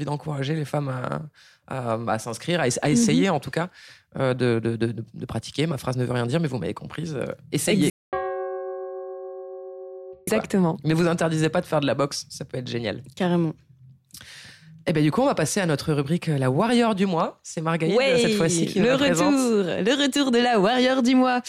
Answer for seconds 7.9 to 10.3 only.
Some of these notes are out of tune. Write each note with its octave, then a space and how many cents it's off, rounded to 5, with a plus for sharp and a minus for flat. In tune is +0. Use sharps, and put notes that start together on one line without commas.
F#4 +35 C#5 -40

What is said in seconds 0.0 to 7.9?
d'encourager les femmes à, à, à s'inscrire, à, à essayer en tout cas de, de, de, de- de pratiquer. Ma phrase ne veut rien dire, mais vous m'avez comprise. essayez.